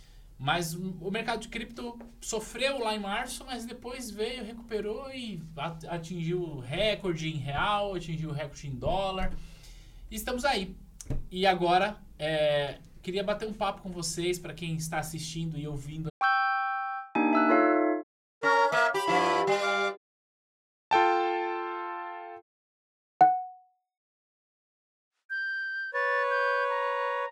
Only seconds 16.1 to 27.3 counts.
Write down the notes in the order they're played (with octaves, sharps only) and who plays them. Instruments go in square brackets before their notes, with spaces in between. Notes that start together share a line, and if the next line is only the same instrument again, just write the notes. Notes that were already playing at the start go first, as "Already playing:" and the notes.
[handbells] G5 C#6 E6 G6
A#3 D4 D#4 G4 G#5
E5 E6 F#6
D#4 F4 A4 C#5 E5 F5
[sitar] C#4 [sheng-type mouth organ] A#4 A#5
[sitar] A#3 [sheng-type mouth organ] E5
[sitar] G4 [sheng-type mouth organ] B5
[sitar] G2 F3 E4
G3
[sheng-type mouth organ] F5 D6
[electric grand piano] F4 A4 G5 A5
[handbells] F#5
[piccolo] G6
[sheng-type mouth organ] B4 C#5 [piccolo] A6
[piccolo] G6
A#5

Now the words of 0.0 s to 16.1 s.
Mas o mercado de cripto sofreu lá em março, mas depois veio, recuperou e at- atingiu o recorde em real, atingiu o recorde em dólar. E estamos aí. E agora, é, queria bater um papo com vocês, para quem está assistindo e ouvindo